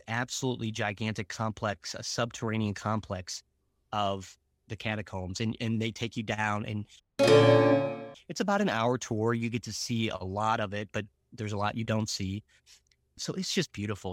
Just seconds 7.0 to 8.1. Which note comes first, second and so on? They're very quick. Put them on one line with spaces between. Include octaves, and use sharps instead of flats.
C#4 A#2 D3